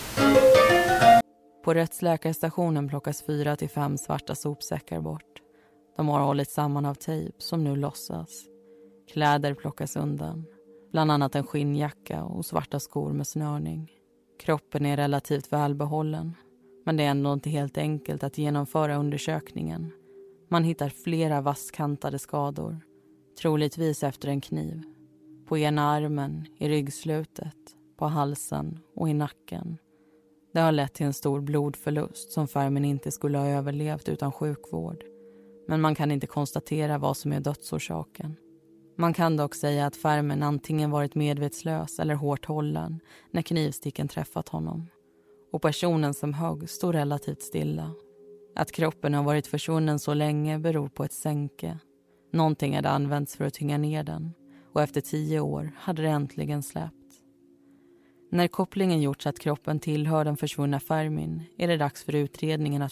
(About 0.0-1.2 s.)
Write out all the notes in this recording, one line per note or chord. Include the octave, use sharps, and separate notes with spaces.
C#4 D#4 G#4
C5
D#4 D5
F4
F#4
A#3 D#5 F5